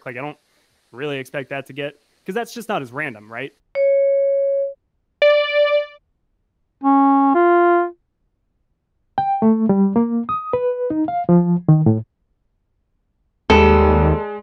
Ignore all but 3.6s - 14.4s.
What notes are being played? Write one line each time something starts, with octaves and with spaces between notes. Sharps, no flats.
C#5
D5
C#4
F4
G5
A3
G3
A#3
D#6
B4
D#4
F5
F3
D#3
A2
D#2 G3 G#3 A4